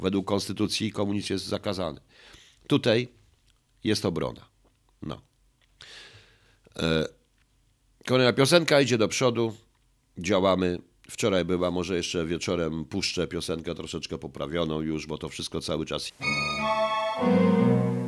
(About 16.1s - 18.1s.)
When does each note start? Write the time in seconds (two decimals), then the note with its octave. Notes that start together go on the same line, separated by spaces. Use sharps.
16.23 D2 D#6 C#7
16.61 E5 A5 C#6
17.18 G#2 F#3 B3 C4 A#4 C5
17.60 B2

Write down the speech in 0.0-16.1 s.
Według konstytucji komunizm jest zakazany. Tutaj jest obrona. No. E, kolejna piosenka idzie do przodu. Działamy Wczoraj była, może jeszcze wieczorem puszczę piosenkę troszeczkę poprawioną już, bo to wszystko cały czas